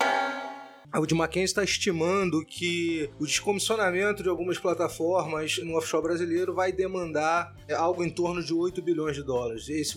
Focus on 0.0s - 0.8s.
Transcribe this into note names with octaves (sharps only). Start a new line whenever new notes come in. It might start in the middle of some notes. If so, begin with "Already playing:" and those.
C3 C#4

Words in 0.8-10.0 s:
A Wood Mackenzie está estimando que o descomissionamento de algumas plataformas no offshore brasileiro vai demandar algo em torno de 8 bilhões de dólares. Esse